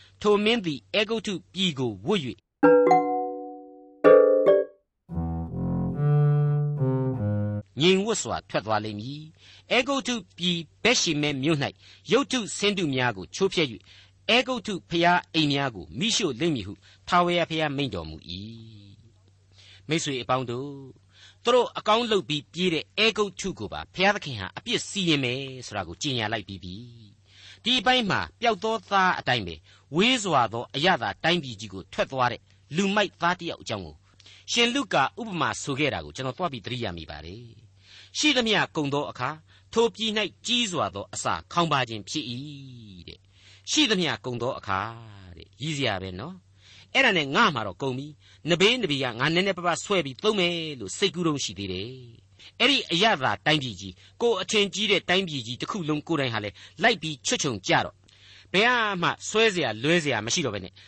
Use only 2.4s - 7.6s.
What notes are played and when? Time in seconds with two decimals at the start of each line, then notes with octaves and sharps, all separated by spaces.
2.63 D4 B4 A#5
2.87 F#4 F#5
4.04 D4 G#4 A4 B4 C5 D#5
4.46 G4 D5
5.11 E2
5.52 F1
5.95 D3
6.77 C3
7.15 G#2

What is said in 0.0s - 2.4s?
ထိုမင်းသည်အေဂုတ်ထုပြည်ကိုဝတ်၍